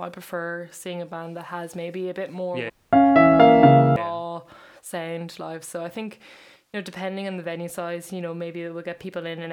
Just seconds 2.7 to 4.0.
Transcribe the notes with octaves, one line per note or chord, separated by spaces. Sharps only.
C#4 F5
E3 E5
A#3 F5
C#3 F5